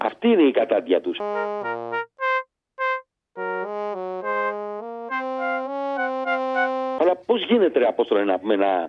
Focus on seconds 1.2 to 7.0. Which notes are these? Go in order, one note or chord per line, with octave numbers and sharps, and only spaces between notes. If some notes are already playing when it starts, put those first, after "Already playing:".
Already playing: G#3
A#4
A#2 A#4
A#4
C5
C5
F#3 A#4
G#3
F#3
G#3 C5
A#3
C4 C5
F5
C#4
C4 F#5
C4 F5
F#5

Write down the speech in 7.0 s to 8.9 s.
Αλλά πώς γίνεται, ρε Απόστολε, να πούμε να.